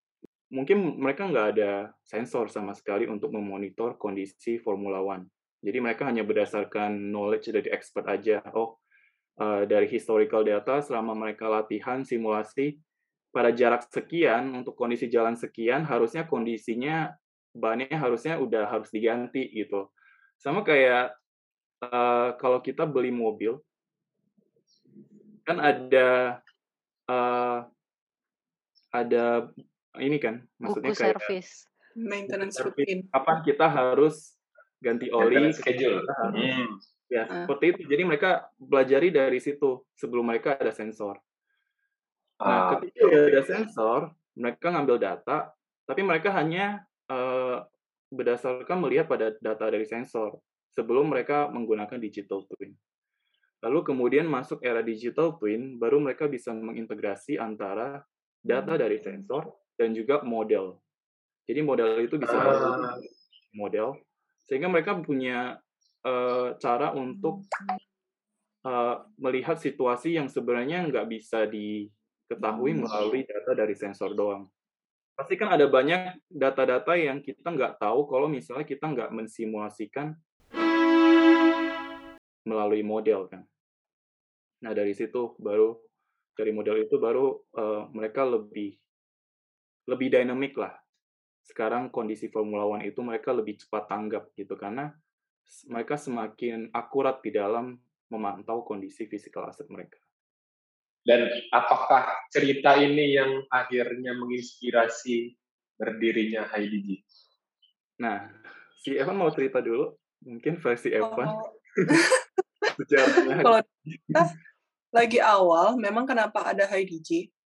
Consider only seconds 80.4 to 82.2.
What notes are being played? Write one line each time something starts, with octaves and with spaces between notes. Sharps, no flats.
C#4 E4